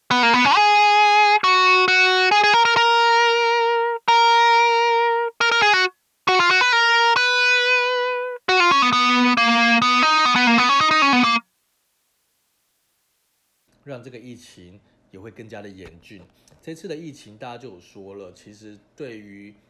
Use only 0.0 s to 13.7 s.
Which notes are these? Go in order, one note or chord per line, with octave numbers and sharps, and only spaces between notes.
B3
A#3
B3
C#4
G#4
F#4
F#4
G#4
G#4
A#4
A#4
A#4
A#4
A#4
A#4
G#4
F#4
F#4
F4
F#4
B4
A#4
B4
F#4
F4
C#4
B3
B3
A#3
B3
D#4
B3
B3
A#3
B3
C#4
D#4
D#4
C#4
B3
A#3